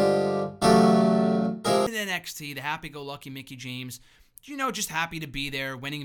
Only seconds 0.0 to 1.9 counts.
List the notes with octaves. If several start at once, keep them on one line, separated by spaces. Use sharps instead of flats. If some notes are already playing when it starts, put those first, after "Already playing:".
Already playing: G2 D3 F3 G#3 F4 G4
E2 C#3 F#3 A3 G4 A4
C3 F3 G#3 G#4 A#4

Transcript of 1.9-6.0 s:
in NXT, the happy go lucky Mickie James, you know, just happy to be there, winning